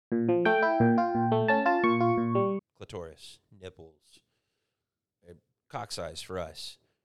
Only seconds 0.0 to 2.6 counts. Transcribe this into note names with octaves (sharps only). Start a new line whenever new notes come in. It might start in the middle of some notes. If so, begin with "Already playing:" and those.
A#2
F3
A3 G5
E4
A#2
F4
A#2
A3
C#4 A5
F4 A5
A#2 C#6
F4
A#2
G3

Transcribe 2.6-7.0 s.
clitoris, nipples, uh, cock size for us,